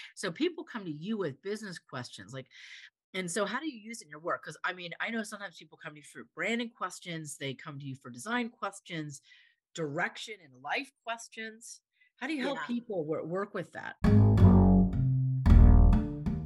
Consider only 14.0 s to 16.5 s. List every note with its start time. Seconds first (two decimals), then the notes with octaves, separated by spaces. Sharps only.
14.04 G#1 G#3
14.37 F#1 F#3
14.93 C3
15.46 D#1 A#1
15.93 D3
16.26 D#2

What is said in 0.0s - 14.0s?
so people come to you with business questions like and so how do you use it in your work? Because i mean i know sometimes people come to you for branding questions they come to you for design questions direction and life questions how do you help yeah. people work, work with that?